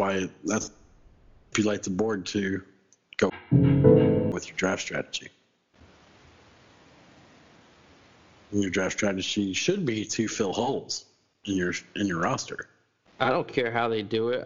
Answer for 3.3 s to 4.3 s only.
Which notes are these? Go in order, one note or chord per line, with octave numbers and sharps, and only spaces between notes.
G#1 F#2 C#3
G#2 E3 A3 C4 A4 B4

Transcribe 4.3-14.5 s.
with your draft strategy. And your draft strategy should be to fill holes in your in your roster. I don't care how they do it.